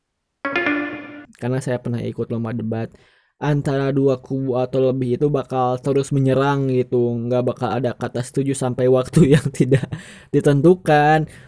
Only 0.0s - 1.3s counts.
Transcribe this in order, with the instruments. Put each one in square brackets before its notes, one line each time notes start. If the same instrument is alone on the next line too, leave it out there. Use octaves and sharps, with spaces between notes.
[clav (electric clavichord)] C#4
F4
D4